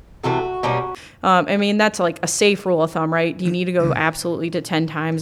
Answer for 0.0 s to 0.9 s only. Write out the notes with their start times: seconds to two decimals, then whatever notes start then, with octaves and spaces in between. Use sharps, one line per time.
0.24 C3 E3 A3 F#4
0.63 B2 G3 A#3 C#4